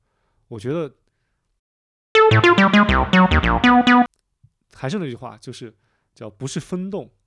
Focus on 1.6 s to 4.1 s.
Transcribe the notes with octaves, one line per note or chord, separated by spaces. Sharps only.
A4
A2
F4
G3
G#3
C2
F#3
D#2
A#1
B3
B3